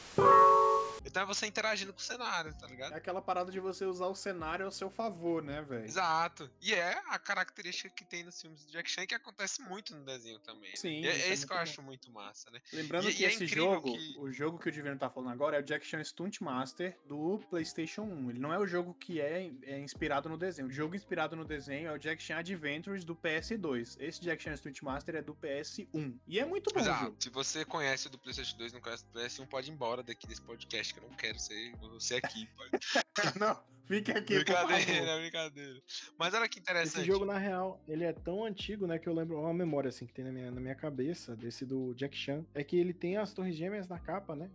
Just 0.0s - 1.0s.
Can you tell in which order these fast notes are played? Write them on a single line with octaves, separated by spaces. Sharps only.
G4 B4 C#5 A4 A#5